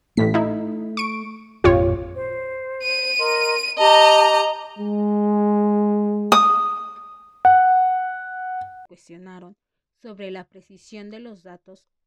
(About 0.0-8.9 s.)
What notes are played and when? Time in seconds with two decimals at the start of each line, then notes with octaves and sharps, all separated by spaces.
0.17 A1 A2 A3 B6
0.34 D#4 E4
0.97 C#6 D7
1.64 G#1 F2 A#2 F4 G4 C#5
2.16 C5
2.83 D#7
3.18 A#4 D#5 C6
3.78 G4 D#5 A5 A#5
4.79 G#3
6.32 D#6
7.45 F#5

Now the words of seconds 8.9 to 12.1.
cuestionaron sobre la precisión de los datos